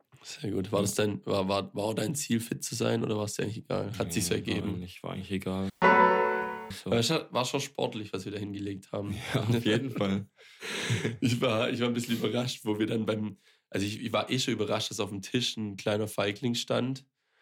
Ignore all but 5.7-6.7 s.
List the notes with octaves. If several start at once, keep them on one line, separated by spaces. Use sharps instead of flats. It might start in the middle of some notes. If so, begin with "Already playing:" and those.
F#3 A3 B4